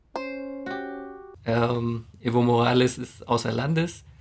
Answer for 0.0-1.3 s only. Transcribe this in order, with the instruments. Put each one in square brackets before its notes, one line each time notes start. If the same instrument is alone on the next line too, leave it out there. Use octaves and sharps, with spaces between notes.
[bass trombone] C#4 [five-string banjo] C5
[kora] F#4 G4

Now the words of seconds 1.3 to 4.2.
Ähm, Evo Morales ist außer Landes.